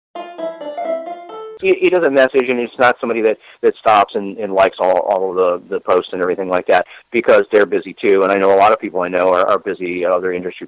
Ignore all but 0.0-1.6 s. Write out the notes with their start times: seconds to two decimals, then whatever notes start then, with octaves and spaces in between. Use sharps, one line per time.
0.15 F4 F5
0.38 F3 E4 E5
0.61 D4 D5
0.77 F5
0.84 C4 E4 E5
1.06 F4 F5
1.29 F3 A4 A5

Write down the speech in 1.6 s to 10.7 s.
he, he doesn't message, and he's not somebody that that stops and, and likes all all of the the posts and everything like that because they're busy too. And I know a lot of people I know are, are busy, uh, other industry